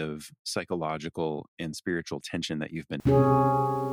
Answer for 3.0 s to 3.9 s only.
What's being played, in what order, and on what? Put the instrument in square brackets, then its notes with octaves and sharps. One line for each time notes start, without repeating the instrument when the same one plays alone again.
[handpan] C3 C#4 G#4